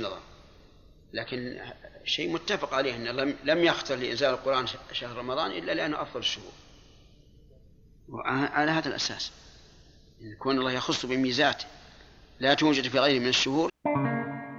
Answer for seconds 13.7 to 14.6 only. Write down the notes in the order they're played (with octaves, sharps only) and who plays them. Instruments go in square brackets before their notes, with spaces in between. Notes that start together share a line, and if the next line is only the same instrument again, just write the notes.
[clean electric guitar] D4
C#3
A#3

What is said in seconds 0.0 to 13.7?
نظر لكن شيء متفق عليه أنه لم لم يختر لإنزال القرآن شهر رمضان إلا لأنه أفضل الشهور. وعلى هذا الأساس. ان كون الله يخص بميزات لا توجد في غيره من الشهور